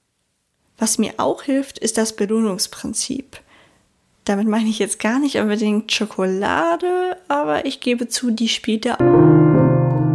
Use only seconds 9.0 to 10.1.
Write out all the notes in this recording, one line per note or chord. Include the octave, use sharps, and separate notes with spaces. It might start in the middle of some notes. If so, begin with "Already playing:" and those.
Already playing: C3 D4 F4
D#3
C3
D#3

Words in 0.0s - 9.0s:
Was mir auch hilft, ist das Belohnungsprinzip. Damit meine ich jetzt gar nicht unbedingt Schokolade, aber ich gebe zu, die spielt da